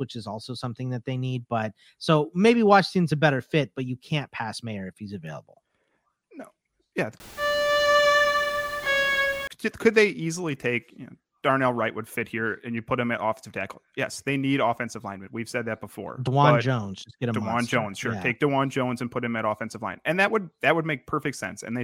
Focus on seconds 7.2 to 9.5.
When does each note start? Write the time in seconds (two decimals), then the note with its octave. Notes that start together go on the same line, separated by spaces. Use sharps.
7.39 D5
8.84 C#5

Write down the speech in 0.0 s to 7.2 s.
which is also something that they need. But so maybe Washington's a better fit, but you can't pass Mayer if he's available. No, yeah,